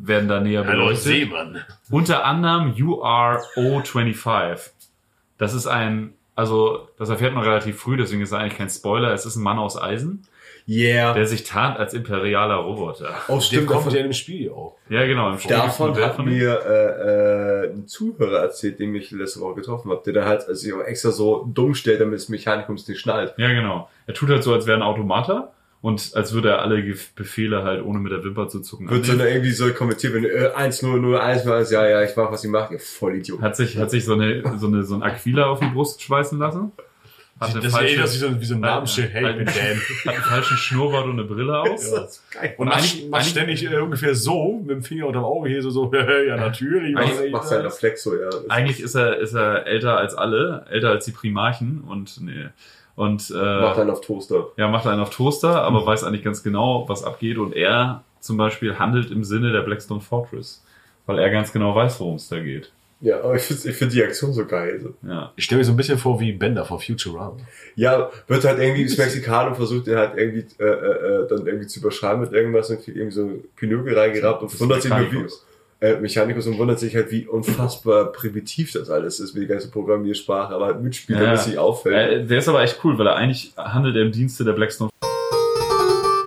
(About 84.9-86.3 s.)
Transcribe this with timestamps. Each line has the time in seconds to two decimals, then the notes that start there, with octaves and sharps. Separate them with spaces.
85.02 A#4 C5
85.31 G#4 A#4
85.56 A4
85.60 G#4 A#4
85.70 G4 A4
85.79 F#4 G#4
85.89 G4 A4
86.03 G4 A4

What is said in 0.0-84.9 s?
werden da näher Hallo beleuchtet. Seemann. Unter anderem URO25. Das ist ein, also das erfährt man relativ früh, deswegen ist es eigentlich kein Spoiler. Es ist ein Mann aus Eisen, yeah. der sich tarnt als imperialer Roboter. Oh, Der stimmt. kommt Davon, ja in dem Spiel auch. Ja, genau. Im davon hat von mir äh, äh, ein Zuhörer erzählt, den ich letzte Woche getroffen habe, der da halt sich auch extra so dumm stellt, damit das Mechanikums nicht schnallt. Ja, genau. Er tut halt so, als wäre ein Automater und als würde er alle Ge- Befehle halt ohne mit der Wimper zu zucken. Wird so annehmen. eine, irgendwie so kommentiert, wenn äh, 1 0 0 1 1 ja, ja, ich mach, was ich mache. Ja, voll Idiot. hat sich, hat sich so eine, so eine, so ein Aquila auf die Brust schweißen lassen. Hat Das ist falsche- eh wie so, wie so ein Namensschild. Hey, ich bin Dan. hat einen falschen Schnurrbart und eine Brille aus. das geil. Und macht, macht ständig äh, ungefähr so, mit dem Finger unterm Auge hier so, so ja, natürlich. Eigentlich ich Macht seinen Reflex so, ja. Eigentlich ist er, ist er älter als alle, älter als die Primarchen und nee. Und äh, Macht einen auf Toaster. ja, macht einen auf Toaster, aber weiß eigentlich ganz genau, was abgeht. Und er zum Beispiel handelt im Sinne der Blackstone Fortress, weil er ganz genau weiß, worum es da geht. Ja, aber ich finde ich find die Aktion so geil. So. Ja. Ich stelle mir so ein bisschen vor wie Bender von Futurama. Ja, wird halt irgendwie das Mexikaner versucht den halt irgendwie äh, äh, äh, dann irgendwie zu überschreiben mit irgendwas und kriegt irgendwie so ein Pinökel reingerappt und wundert sich nur wie. Äh, Mechanikus und wundert sich halt, wie unfassbar primitiv das alles ist, wie die ganze Programmiersprache, aber halt mitspielt, Ja, nicht auffällt. Äh, der ist aber echt cool, weil er eigentlich handelt er im Dienste der Blackstone